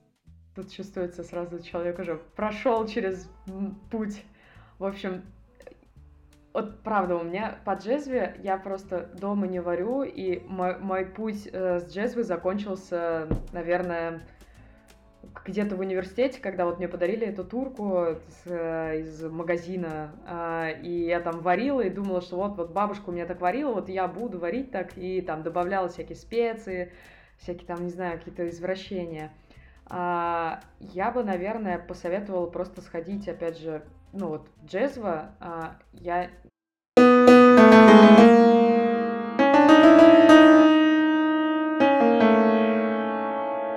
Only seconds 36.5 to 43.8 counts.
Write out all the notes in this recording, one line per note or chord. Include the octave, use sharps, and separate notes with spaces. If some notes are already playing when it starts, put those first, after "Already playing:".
B3
B3
A3
A3
G#3
A3
A#3
C#4
D4
D#4
E4
E4
D#4
C#4
A#3
A3